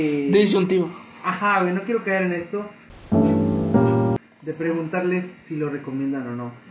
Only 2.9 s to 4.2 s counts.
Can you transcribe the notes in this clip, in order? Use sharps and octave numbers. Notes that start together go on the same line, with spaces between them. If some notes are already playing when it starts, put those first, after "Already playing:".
G2 E3 A3 C#4
A#2 G3 A#3 C#4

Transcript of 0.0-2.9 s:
Disyuntivo. Ajá, güey, no quiero caer en esto